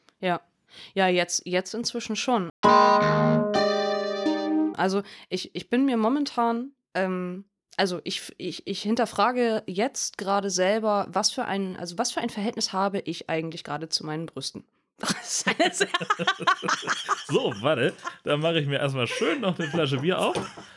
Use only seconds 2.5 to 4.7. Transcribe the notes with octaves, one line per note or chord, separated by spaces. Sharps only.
G#3 A#3 G5 B5
D#2
G4 D5 D#5
D#4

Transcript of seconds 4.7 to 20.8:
Also ich, ich bin mir momentan, ähm, also ich, ich, ich hinterfrage jetzt gerade selber, was für ein, also was für ein Verhältnis habe ich eigentlich gerade zu meinen Brüsten. So, warte, dann mache ich mir erstmal schön noch eine Flasche Bier auf.